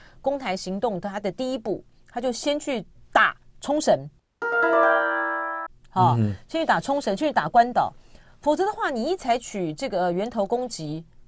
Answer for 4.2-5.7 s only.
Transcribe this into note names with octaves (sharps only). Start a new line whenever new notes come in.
A#4
F5
E4
D5
G5